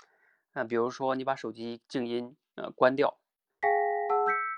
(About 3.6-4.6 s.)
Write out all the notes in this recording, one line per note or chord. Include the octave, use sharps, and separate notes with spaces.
G#4 F5 G5 G#5 A#6 B6
G#4 F#5 A5 E6
E6 G6 B6 C#7